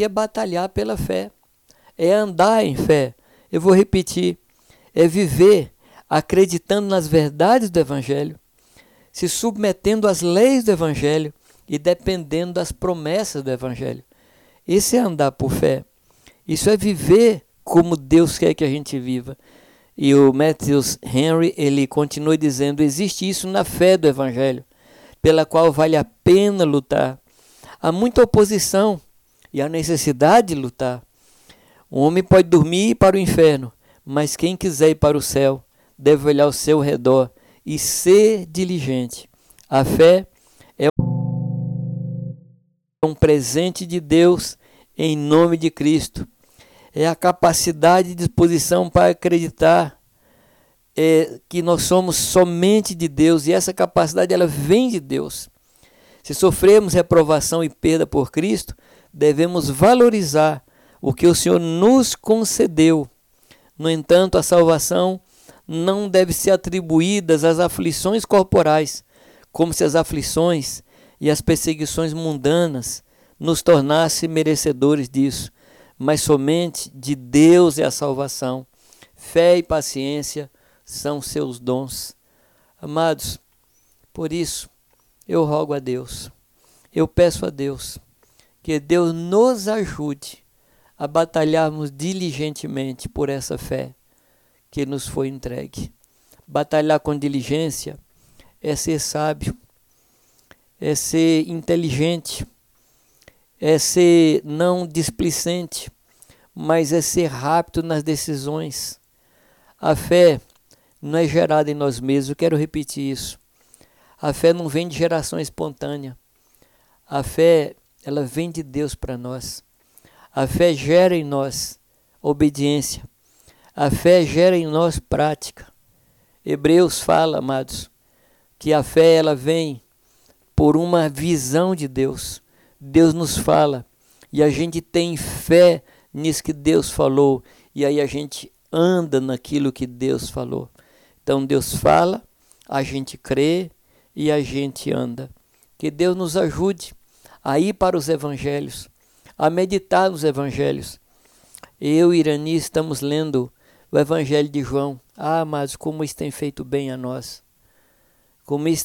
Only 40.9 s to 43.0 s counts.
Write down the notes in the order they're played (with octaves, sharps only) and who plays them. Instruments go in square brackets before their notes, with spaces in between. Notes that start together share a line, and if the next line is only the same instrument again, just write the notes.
[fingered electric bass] B2 D3 F3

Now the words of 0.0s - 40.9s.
é batalhar pela fé, é andar em fé, eu vou repetir: é viver acreditando nas verdades do Evangelho, se submetendo às leis do Evangelho e dependendo das promessas do Evangelho. Esse é andar por fé. Isso é viver como Deus quer que a gente viva. E o Matthews Henry, ele continua dizendo: existe isso na fé do Evangelho, pela qual vale a pena lutar. Há muita oposição e a necessidade de lutar. O homem pode dormir para o inferno, mas quem quiser ir para o céu deve olhar ao seu redor e ser diligente A fé é